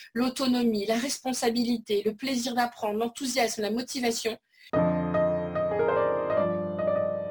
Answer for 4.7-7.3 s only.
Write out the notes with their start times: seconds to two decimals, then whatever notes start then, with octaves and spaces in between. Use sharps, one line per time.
4.73 F2 D3 F3 D#5
5.14 D#5
5.55 D#5
5.71 G#4
5.79 A#4
5.88 C5
5.97 D5
6.30 D#5
6.37 G2 F3 D5
6.79 D#5
6.87 D5
6.95 D#5